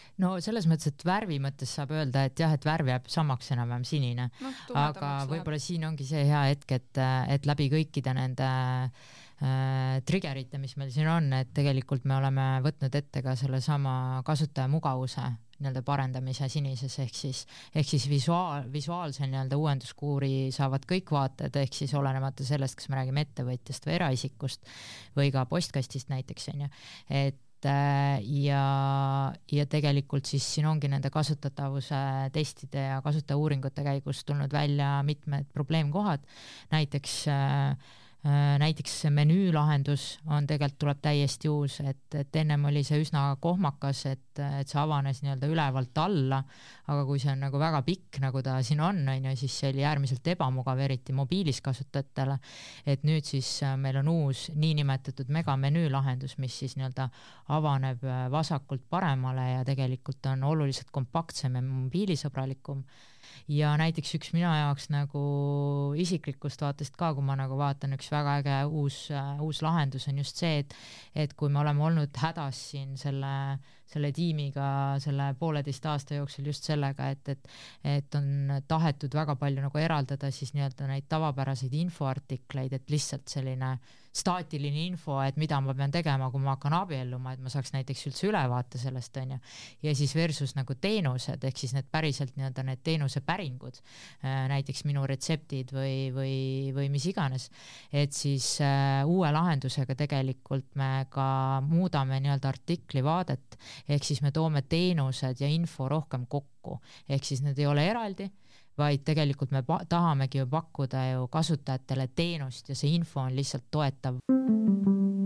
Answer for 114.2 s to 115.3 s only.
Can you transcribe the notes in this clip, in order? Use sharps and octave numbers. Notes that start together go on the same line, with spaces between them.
C4
A3
G3
G3